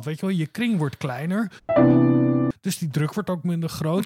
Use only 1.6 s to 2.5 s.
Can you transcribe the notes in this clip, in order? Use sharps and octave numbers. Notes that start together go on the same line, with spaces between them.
E5
C3 E3 B3 D4 D5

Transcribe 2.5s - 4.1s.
Dus die druk wordt ook minder groot.